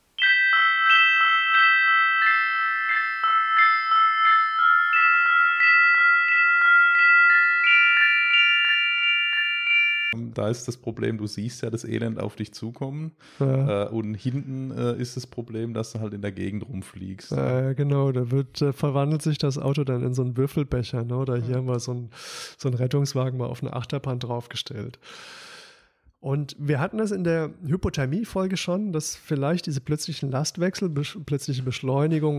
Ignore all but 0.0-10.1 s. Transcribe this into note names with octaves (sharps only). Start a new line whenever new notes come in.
G6 B6 E7 G7
E6
G6 B6 E7 G7
E6
G6 B6 E7 G7
E6
A6 C7
E6
A6 C7
E6
A6 C7
E6
A6 C7
F6
B6 E7
F6
B6 E7
F6
B6 E7
F6
B6 E7
A6
D7 F7
A6
D7 F7
A6
D7
F7
A6
D7 F7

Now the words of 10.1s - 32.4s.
ähm, da ist das Problem, du siehst ja das Elend auf dich zukommen äh, und hinten äh, ist das Problem, dass du halt in der Gegend rumfliegst. Ja, genau, da wird, äh, verwandelt sich das Auto dann in so einen Würfelbecher, ne? oder hier haben wir so ein, so ein Rettungswagen mal auf eine Achterbahn draufgestellt. Und wir hatten das in der Hypothermie-Folge schon, dass vielleicht diese plötzlichen Lastwechsel, plötzliche Beschleunigung